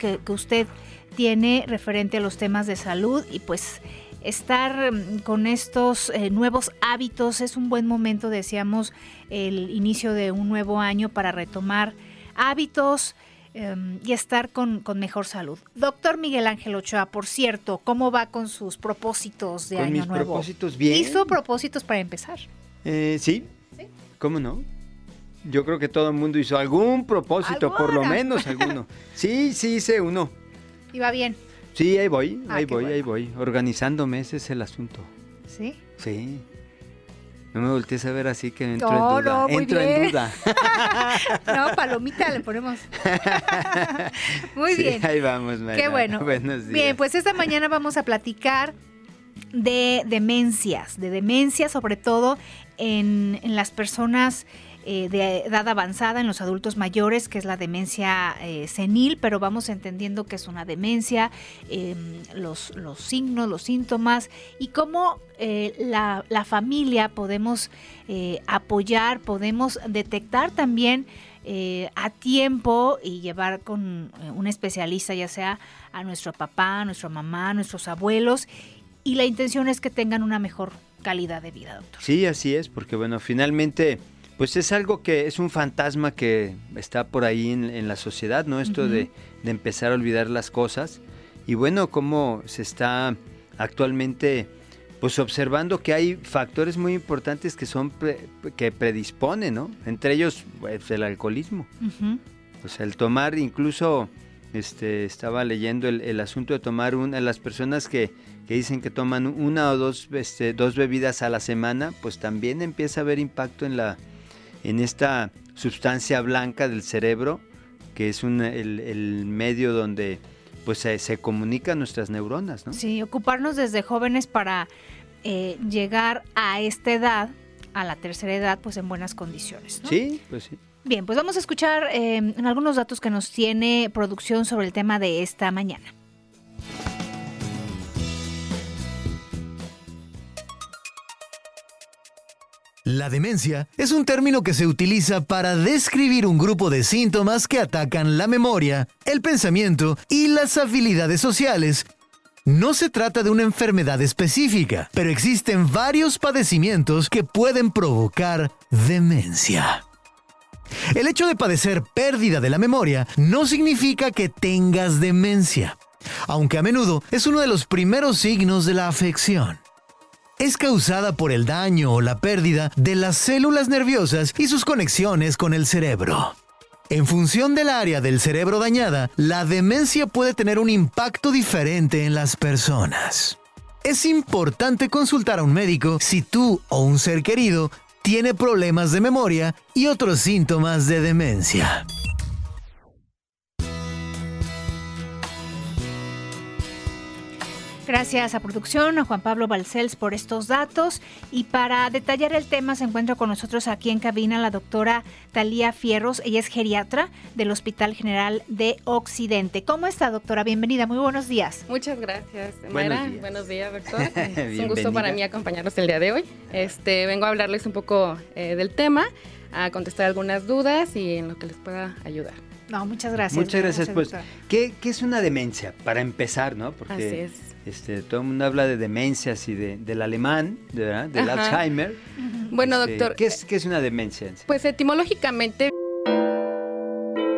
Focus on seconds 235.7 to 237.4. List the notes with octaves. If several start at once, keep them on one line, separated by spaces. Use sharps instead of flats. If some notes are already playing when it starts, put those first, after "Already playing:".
Already playing: F4 C5
A3 E4 B4 D5 G5
E4 A4 C5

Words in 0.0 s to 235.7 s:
que, usted tiene referente a los temas de salud y pues estar mm, con estos eh, nuevos hábitos. Es un buen momento, decíamos, el inicio de un nuevo año para retomar hábitos, Em, y estar con, mejor salud. Doctor Miguel Ángel Ochoa, por cierto, ¿cómo va con sus propósitos de año mis nuevo? propósitos bien. ¿Hizo propósitos para empezar? Eh, ¿sí? ¿Cómo no? Yo creo que todo el mundo hizo algún propósito, por lo menos alguno. Sí, sí hice uno. ¿Y va bien? Sí, ahí voy, ah, ahí voy, ahí voy. Organizándome, ese es el asunto. ¿Sí? Sí. No me voltees a ver así que entro en duda. No, entro en duda. no, palomita le ponemos. muy bien. Ahí vamos, Qué bueno. Buenos días. Bien, pues esta mañana vamos a platicar de demencias, de demencias sobre todo en, en las personas eh, de edad avanzada en los adultos mayores, que es la demencia eh, senil, pero vamos entendiendo que es una demencia, em, los, los, signos, los síntomas y cómo eh, la, familia podemos apoyar, podemos detectar también a tiempo y llevar con un especialista, ya sea a nuestro papá, a nuestra mamá, a nuestros abuelos. Y la intención es que tengan una mejor calidad de vida, doctor. Sí, así es, porque bueno, finalmente pues es algo que es un fantasma que está por ahí en, la sociedad, ¿no? Esto de, empezar a olvidar las cosas. Y bueno, cómo se está actualmente pues observando que hay factores muy importantes que son que predisponen, ¿no? Entre ellos pues, el alcoholismo. O sea, el tomar incluso este, estaba leyendo el, asunto de tomar una, las personas que, que, dicen que toman una o dos, este, dos bebidas a la semana, pues también empieza a haber impacto en la, en esta sustancia blanca del cerebro, que es el, medio donde pues se, comunican nuestras neuronas, ¿no? Sí, ocuparnos desde jóvenes para eh, llegar a esta edad, a la tercera edad, pues en buenas condiciones. Sí, pues sí. Bien, pues vamos a escuchar eh, algunos datos que nos tiene producción sobre el tema de esta mañana. La demencia es un término que se utiliza para describir un grupo de síntomas que atacan la memoria, el pensamiento y las habilidades sociales. No se trata de una enfermedad específica, pero existen varios padecimientos que pueden provocar demencia. El hecho de padecer pérdida de la memoria no significa que tengas demencia, aunque a menudo es uno de los primeros signos de la afección es causada por el daño o la pérdida de las células nerviosas y sus conexiones con el cerebro. En función del área del cerebro dañada, la demencia puede tener un impacto diferente en las personas. Es importante consultar a un médico si tú o un ser querido tiene problemas de memoria y otros síntomas de demencia. Gracias a producción, a Juan Pablo Balcells por estos datos. Y para detallar el tema se encuentra con nosotros aquí en cabina la doctora Talía Fierros. Ella es geriatra del Hospital General de Occidente. ¿Cómo está, doctora? Bienvenida, muy buenos días. Muchas gracias, Mayra. Buenos días, doctor. es un gusto para mí acompañarlos el día de hoy. Este, vengo a hablarles un poco eh, del tema, a contestar algunas dudas y en lo que les pueda ayudar. No, muchas gracias. Muchas gracias. Pues, ¿qué, ¿qué, es una demencia? Para empezar, ¿no? Porque Así es este, todo el mundo habla de demencias y de, del alemán, ¿verdad? del Alzheimer. Bueno, este, doctor. ¿qué es, ¿Qué es una demencia? Pues etimológicamente